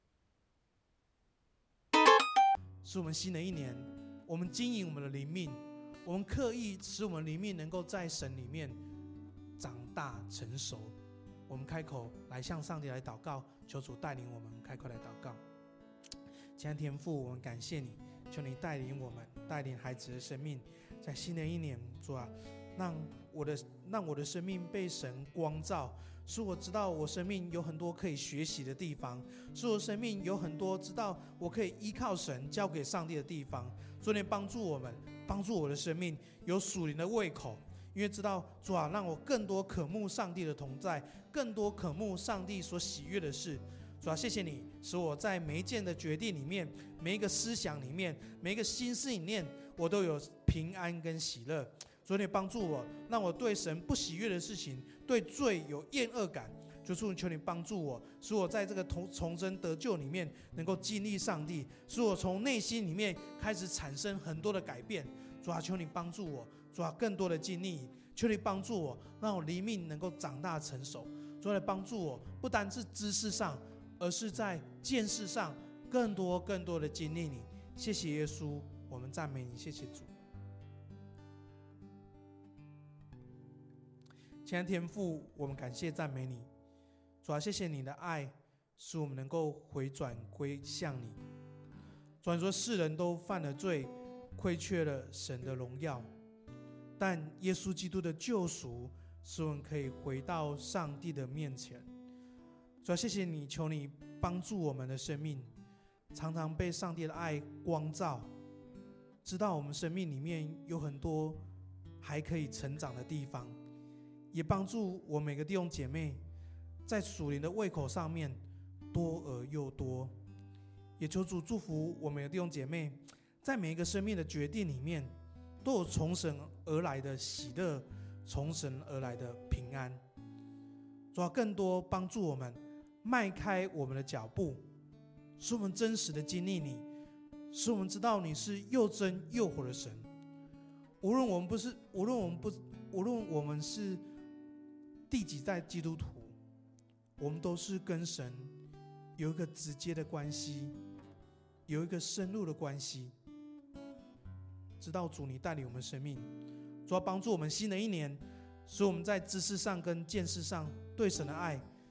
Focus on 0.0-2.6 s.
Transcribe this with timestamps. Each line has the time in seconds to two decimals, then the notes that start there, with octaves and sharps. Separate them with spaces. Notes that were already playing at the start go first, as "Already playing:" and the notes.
1.93 D#4 A4 D#5 B5
2.06 A4 C5 C#5 G#5
2.20 D#6
2.36 G5